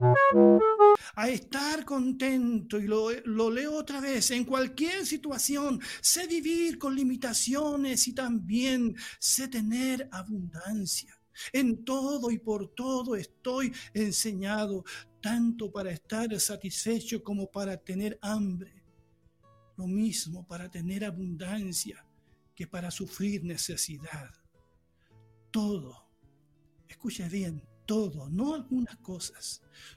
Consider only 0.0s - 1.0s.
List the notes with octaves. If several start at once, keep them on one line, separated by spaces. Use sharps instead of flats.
B2
C#5
C#2
A4
G#4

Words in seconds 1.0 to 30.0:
a estar contento y lo, leo otra vez, en cualquier situación, sé vivir con limitaciones y también sé tener abundancia. En todo y por todo estoy enseñado, tanto para estar satisfecho como para tener hambre. Lo mismo para tener abundancia que para sufrir necesidad. Todo, escuche bien, todo, no algunas cosas,